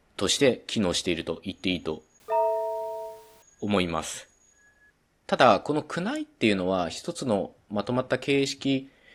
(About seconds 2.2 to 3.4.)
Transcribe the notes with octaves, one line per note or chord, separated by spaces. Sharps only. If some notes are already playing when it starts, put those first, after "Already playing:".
A4 E5 A#5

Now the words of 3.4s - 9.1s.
思います。ただ、このくないっていうのは一つのまとまった形式